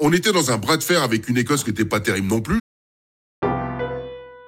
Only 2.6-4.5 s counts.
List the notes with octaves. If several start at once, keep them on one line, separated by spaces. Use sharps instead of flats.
C2 C3 F3 B3 F4 G4
B4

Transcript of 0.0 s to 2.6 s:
On était dans un bras de fer avec une Écosse qui était pas terrible non plus.